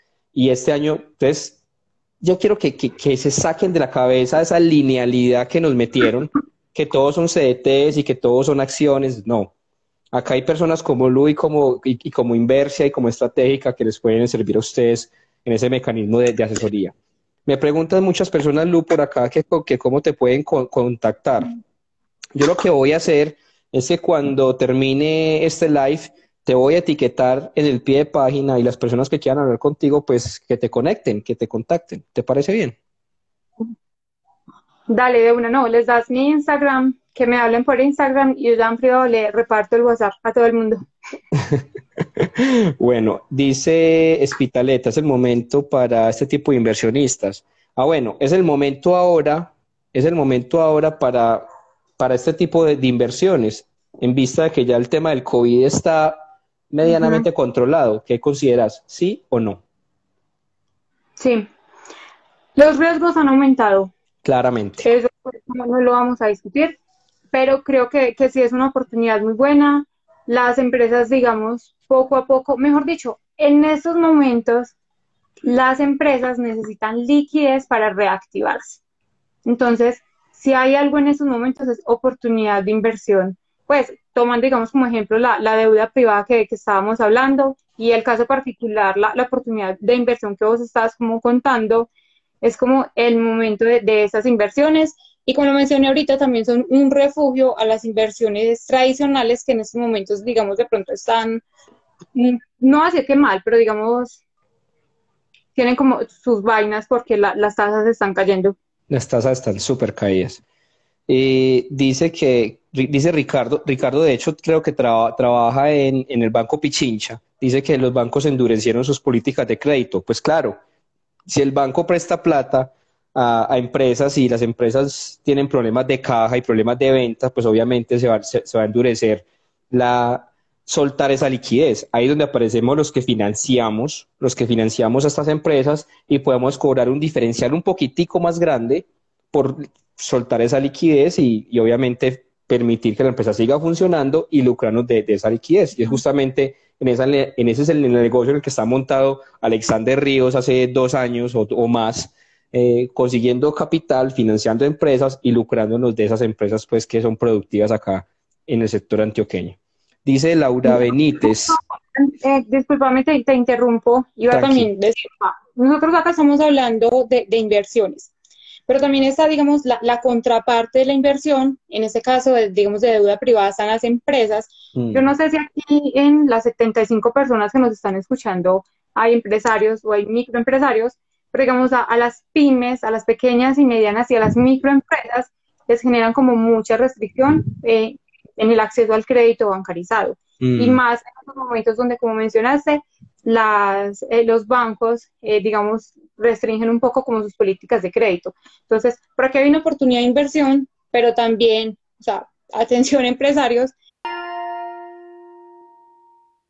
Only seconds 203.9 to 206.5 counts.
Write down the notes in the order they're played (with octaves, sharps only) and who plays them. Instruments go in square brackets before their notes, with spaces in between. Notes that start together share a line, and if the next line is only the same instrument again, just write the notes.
[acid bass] F4 [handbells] A#5